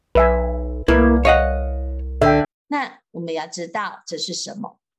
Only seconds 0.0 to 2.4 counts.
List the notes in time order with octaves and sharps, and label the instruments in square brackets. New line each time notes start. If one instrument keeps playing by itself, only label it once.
[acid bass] B1 [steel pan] B4 E5 G#5
[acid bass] C2 [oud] A#3 [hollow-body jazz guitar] E4 [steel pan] B4
[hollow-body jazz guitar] C#5 D#5 F#5 [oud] F5
[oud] D3 [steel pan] E5 G5